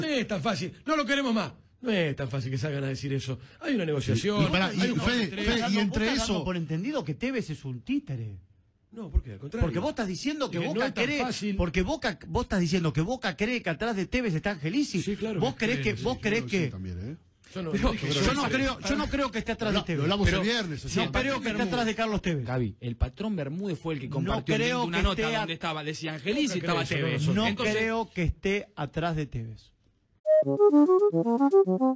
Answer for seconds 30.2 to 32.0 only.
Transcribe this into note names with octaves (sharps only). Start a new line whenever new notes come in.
D#5
C#3
G#4
D4
F#4
G#4
E3
A#3
C#4
G4
F#3
C4